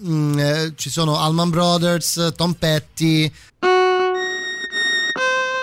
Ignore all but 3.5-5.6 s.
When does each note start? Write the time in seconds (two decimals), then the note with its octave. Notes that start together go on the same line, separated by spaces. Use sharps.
3.63 F#4
4.16 A#6
4.72 A#6
5.18 C5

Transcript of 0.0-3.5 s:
mm, eh, ci sono Allman Brothers, Tom Petty,